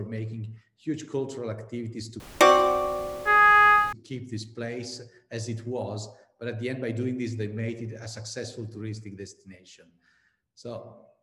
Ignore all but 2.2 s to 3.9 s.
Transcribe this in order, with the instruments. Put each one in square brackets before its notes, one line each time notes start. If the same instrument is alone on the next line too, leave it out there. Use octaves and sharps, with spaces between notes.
[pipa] C4 F#4 D5
[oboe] G#4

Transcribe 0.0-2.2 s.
making huge cultural activities to